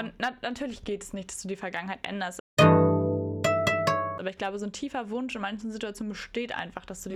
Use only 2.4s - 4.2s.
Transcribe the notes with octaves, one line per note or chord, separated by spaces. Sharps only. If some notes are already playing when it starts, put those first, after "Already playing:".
G2 E3 A3 D#5
E5
E5
C#5